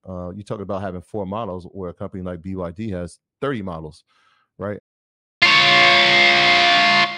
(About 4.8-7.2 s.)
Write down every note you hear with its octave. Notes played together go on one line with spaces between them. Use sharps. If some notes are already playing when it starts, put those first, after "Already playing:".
F4 C#5